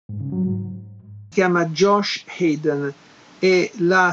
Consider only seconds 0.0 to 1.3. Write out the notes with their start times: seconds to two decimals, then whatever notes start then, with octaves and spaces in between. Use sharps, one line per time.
0.09 G#2
0.21 C#3
0.32 F#3
0.44 G#2